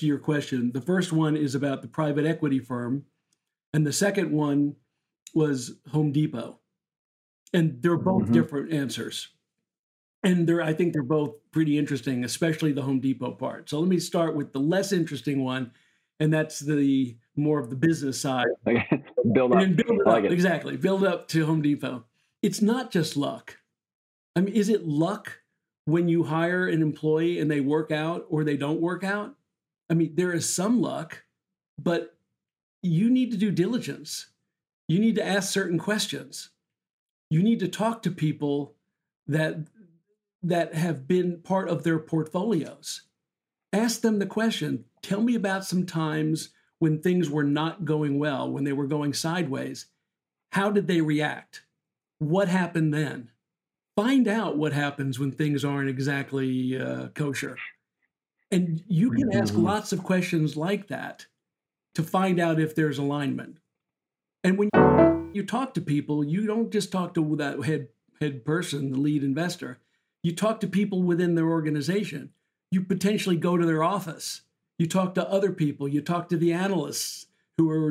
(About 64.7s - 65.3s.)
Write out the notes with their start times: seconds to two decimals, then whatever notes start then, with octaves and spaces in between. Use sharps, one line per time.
64.73 E2 D3 F#3 A3 F#4
64.98 E4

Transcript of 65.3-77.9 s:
you talk to people, you don't just talk to that head head person, the lead investor. You talk to people within their organization. You potentially go to their office. You talk to other people. You talk to the analysts who are